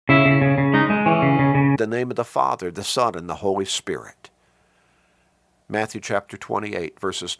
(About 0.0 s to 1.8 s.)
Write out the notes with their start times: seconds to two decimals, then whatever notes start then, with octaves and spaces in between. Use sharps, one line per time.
0.09 C#3 E4
0.26 C#3
0.41 C#3
0.58 C#3
0.74 G#3 D#4
0.90 G#3
1.06 E3 C#4
1.22 C#3
1.39 C#3
1.55 C#3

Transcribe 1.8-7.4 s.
the name of the Father, the Son, and the Holy Spirit. Matthew chapter 28, verses